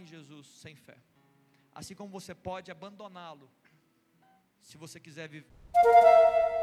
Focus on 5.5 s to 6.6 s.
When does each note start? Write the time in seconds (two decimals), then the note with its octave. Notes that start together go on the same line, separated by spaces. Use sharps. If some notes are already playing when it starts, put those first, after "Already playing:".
5.75 F5
5.84 A#4
5.93 F5
6.03 E5